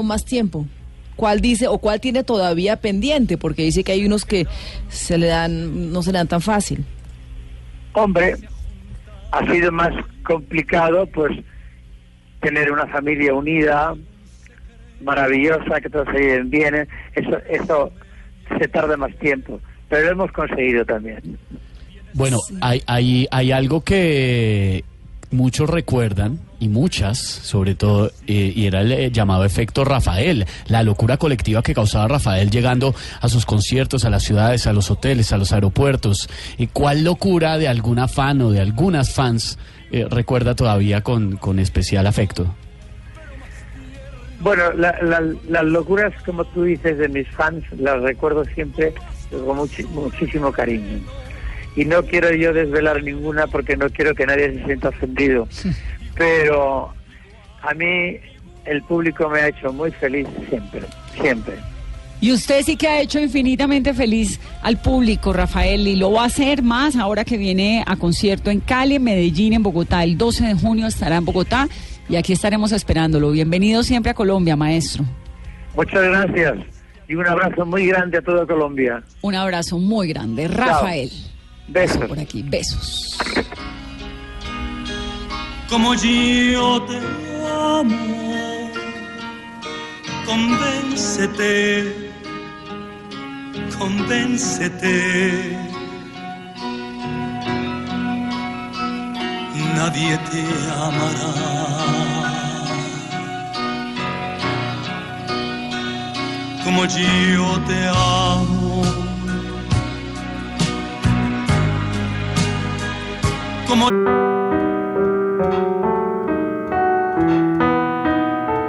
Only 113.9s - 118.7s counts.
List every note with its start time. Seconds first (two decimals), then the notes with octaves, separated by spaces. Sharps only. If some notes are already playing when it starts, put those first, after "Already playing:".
Already playing: G3
114.06 B3
114.51 D#4
114.96 G3
115.39 F#3
115.83 A3
116.28 D#4
116.72 F#4
117.17 E3
117.60 B3
118.05 D#4
118.48 A4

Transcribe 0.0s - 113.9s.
más tiempo? ¿Cuál dice o cuál tiene todavía pendiente? Porque dice que hay unos que se le dan, no se le dan tan fácil. Hombre, ha sido más complicado pues tener una familia unida, maravillosa, que todos se lleven bien, eso, eso se tarda más tiempo. pero lo hemos conseguido también. Bueno, hay, hay, hay algo que muchos recuerdan, y muchas, sobre todo, eh, y era el eh, llamado efecto Rafael, la locura colectiva que causaba Rafael llegando a sus conciertos, a las ciudades, a los hoteles, a los aeropuertos. ¿Y cuál locura de alguna fan o de algunas fans eh, recuerda todavía con, con especial afecto? Bueno, la- la- las locuras, como tú dices, de mis fans, las recuerdo siempre con muchísimo cariño. Y no quiero yo desvelar ninguna porque no quiero que nadie se sienta ofendido. Pero a mí el público me ha hecho muy feliz siempre, siempre. Y usted sí que ha hecho infinitamente feliz al público, Rafael, y lo va a hacer más ahora que viene a concierto en Cali, en Medellín, en Bogotá. El 12 de junio estará en Bogotá y aquí estaremos esperándolo. Bienvenido siempre a Colombia, maestro. Muchas gracias y un abrazo muy grande a toda Colombia. Un abrazo muy grande. Rafael. Besos. Por aquí, besos. como yo te amo. Convéncete, convéncete. Nadie te amará como yo te amo. Como